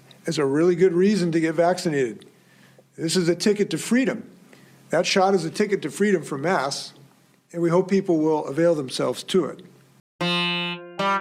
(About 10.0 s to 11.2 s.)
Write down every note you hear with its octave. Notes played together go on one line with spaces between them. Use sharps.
F3
G3